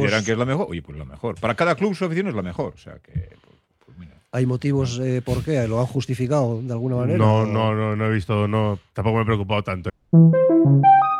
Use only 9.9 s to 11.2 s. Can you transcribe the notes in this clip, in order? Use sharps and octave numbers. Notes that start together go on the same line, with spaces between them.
E3
C5
E4
C#3
G5
D#6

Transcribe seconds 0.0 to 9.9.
consideran que es la mejor, oye, pues la mejor. Para cada club su afición es la mejor, o sea que, pues, pues mira. Hay motivos eh, por qué, lo han justificado de alguna manera. No, ¿O- no, no, no he visto, no, tampoco me he preocupado tanto.